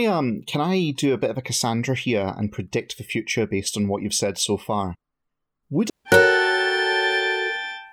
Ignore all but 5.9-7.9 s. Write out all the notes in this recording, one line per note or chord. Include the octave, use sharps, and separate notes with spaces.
F#4 A4 A#4 C#5 G5 A5 F#6 A6